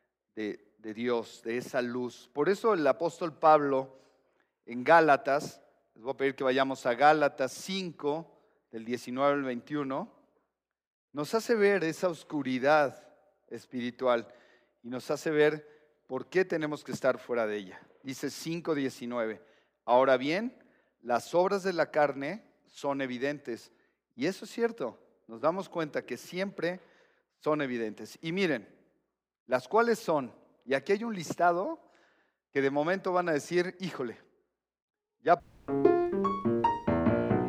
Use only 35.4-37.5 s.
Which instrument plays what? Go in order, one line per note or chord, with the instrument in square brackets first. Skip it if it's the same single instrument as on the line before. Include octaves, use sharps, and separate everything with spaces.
[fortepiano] C#3
F4
G3
C#6
A#2
A#5
E2
A#1
B1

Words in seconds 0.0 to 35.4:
de, Dios, de esa luz. Por eso el apóstol Pablo en Gálatas, les voy a pedir que vayamos a Gálatas 5, del 19 al 21, nos hace ver esa oscuridad espiritual y nos hace ver por qué tenemos que estar fuera de ella. Dice 5.19, ahora bien, las obras de la carne son evidentes y eso es cierto, nos damos cuenta que siempre son evidentes. Y miren, las cuales son, y aquí hay un listado que de momento van a decir, híjole, ya